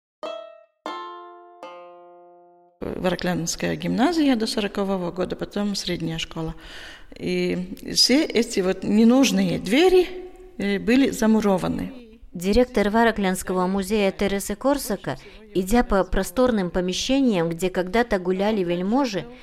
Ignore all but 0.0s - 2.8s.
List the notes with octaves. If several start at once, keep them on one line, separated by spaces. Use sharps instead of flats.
D#5 E5
F4 A4
F3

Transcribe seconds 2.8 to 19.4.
Вороклянская гимназия до 40 года, потом средняя школа. И все эти вот ненужные двери э, были замурованы. Директор Вараклянского музея Тересы Корсака, идя по просторным помещениям, где когда-то гуляли вельможи,